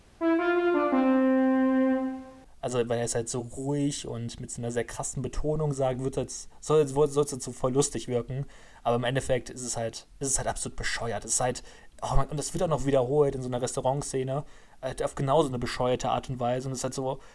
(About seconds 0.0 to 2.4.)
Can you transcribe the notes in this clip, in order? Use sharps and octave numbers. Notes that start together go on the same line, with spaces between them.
E4
F4
F4
D4
C4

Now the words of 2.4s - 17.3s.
also weil er es halt so ruhig und mit so einer sehr krassen Betonung sagt, wird es, soll, soll es so voll lustig wirken. Aber im Endeffekt ist es halt, ist es halt absolut bescheuert. Es ist halt, oh man, und das wird auch noch wiederholt in so einer Restaurantszene, halt auf genauso eine bescheuerte Art und Weise. Und es ist halt so,